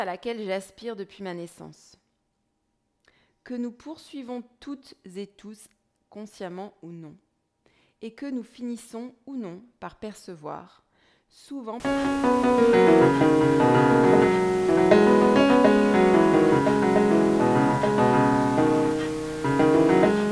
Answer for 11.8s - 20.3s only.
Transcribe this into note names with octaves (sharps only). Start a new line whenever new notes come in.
C#4
C#4
B3
B3
A#3
F#3
E3
C#3
D#3
C#3
B2
C#3
A#3
F#3
G#3
F#3
E3
F#3
G#3
B3
B3
C#4
B3
G#3
F#3
E3
D#3
C#3
G#3
F#3
G#3
E3
B2
C#3
C#3
G#3
B2
C#3
D#3
C#3
D#3
E3
F#3
G#3